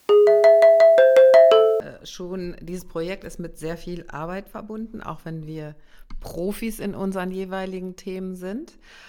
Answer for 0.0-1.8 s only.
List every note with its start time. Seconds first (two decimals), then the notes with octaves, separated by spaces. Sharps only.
0.09 G#4
0.27 E5
0.44 E5
0.62 E5
0.80 E5
0.98 C5
1.17 C5
1.34 E5
1.52 A4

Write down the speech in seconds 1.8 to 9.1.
Äh, schon, dieses Projekt ist mit sehr viel Arbeit verbunden, auch wenn wir Profis in unseren jeweiligen Themen sind.